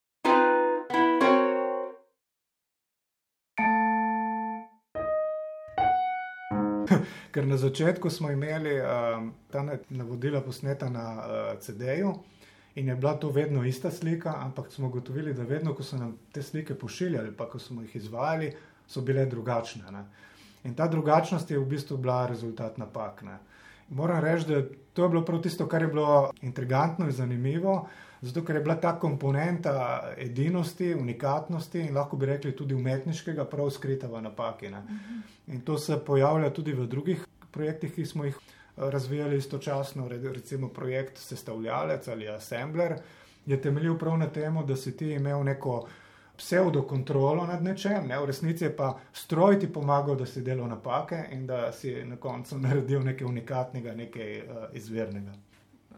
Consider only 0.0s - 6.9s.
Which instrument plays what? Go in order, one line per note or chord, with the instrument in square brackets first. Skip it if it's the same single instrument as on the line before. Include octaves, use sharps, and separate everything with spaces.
[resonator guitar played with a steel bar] C4 D#4 F4 B4
B3 E4
C4 F#4 A#4 C#5
[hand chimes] A3 F5 A5 A6 C#7 D7
[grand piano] D#5
F#5
G#2